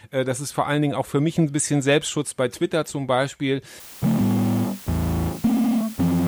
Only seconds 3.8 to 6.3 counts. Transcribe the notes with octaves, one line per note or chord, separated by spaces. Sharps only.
C#3 F3 G3 A3
A2 G3 B3
A1 E2
A3 A#3 C4
F#2 E3 F3 C4